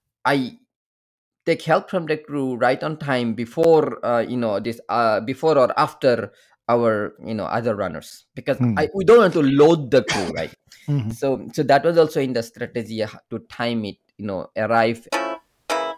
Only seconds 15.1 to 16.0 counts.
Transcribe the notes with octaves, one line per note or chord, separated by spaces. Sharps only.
F3 A3 C#4 E4
C#3 E3 A#3 E4